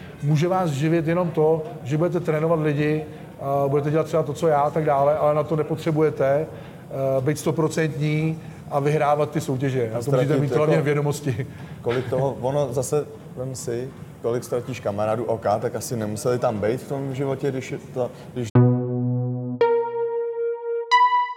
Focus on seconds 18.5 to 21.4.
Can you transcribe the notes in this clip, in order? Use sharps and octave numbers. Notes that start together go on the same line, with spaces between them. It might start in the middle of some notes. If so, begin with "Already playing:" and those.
B2
A#4
B5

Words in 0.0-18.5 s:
Může vás živit jenom to, že budete trénovat lidi, budete dělat třeba to, co já a tak dále, ale na to nepotřebujete eh, být stoprocentní a vyhrávat ty soutěže. A to můžete mít hlavně jako, vědomosti. Kolik toho, ono zase, vem si, kolik ztratíš kamarádů OK, tak asi nemuseli tam být v tom životě, když, to, když